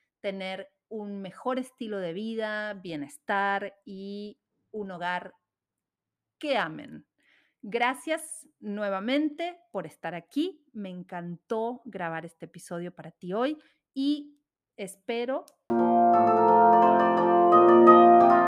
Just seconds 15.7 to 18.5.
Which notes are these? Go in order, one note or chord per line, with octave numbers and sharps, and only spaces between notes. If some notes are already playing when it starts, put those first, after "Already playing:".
Already playing: A#2 F4 G4
F3
A2 A4
A4
A#4
F3
D5
C3 C5
D5
F3 D5
A#2 D#5
D5
F3 D#5
C3 G4
F4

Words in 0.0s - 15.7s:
tener un mejor estilo de vida, bienestar y un hogar que amen. Gracias nuevamente por estar aquí. Me encantó grabar este episodio para ti hoy y espero